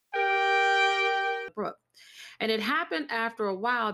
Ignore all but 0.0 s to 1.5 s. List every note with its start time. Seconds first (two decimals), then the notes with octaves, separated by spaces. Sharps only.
0.15 G4 A#4 G5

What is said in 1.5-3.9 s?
brook. And it happened after a while